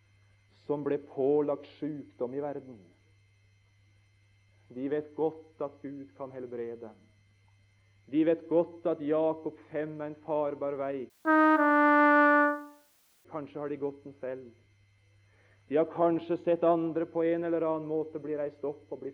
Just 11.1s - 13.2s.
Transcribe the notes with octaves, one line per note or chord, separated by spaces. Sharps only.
D#4
D4